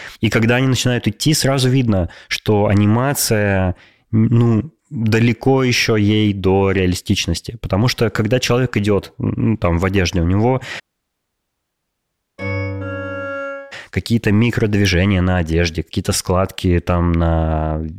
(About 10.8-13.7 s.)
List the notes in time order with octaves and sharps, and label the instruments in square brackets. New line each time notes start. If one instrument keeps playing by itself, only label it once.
[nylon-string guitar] G2 D4 [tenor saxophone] C#5
[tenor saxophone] C#4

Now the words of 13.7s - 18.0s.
какие-то микродвижения на одежде, какие-то складки там на,